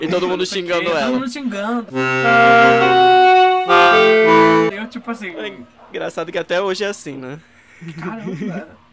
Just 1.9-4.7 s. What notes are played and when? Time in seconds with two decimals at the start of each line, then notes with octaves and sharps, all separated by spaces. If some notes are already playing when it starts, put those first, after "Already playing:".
1.92 C3
2.24 A#3
2.81 F#4
3.69 F3 G4
3.93 A3
4.26 E3